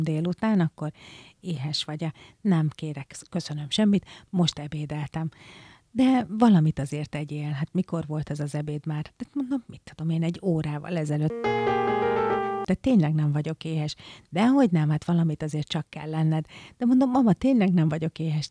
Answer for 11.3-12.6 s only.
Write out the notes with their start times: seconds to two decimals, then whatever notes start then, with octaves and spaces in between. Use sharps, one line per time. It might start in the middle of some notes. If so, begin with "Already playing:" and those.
Already playing: A#3
11.44 A#2 G#4
11.66 A#2 G4
11.87 G#3 G#4
12.02 A#4
12.09 G#3
12.16 A4
12.30 A3 G4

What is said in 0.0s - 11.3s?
délután, akkor éhes vagy Nem kérek, köszönöm semmit, most ebédeltem. De valamit azért tegyél. Hát mikor volt ez az ebéd már? Tehát mondom, mit tudom én, egy órával ezelőtt.